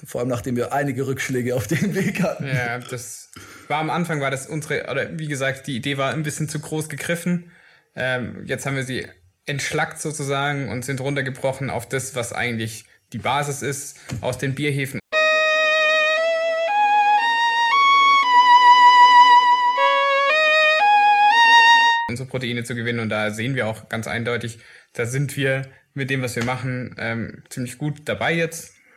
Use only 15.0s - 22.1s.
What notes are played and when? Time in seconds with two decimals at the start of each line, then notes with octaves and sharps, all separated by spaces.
15.14 D#5
16.17 E5
16.68 G#5
17.20 A#5
17.72 C#6
18.23 B5
19.77 C#5
20.29 D#5
20.80 G#5
21.32 A#5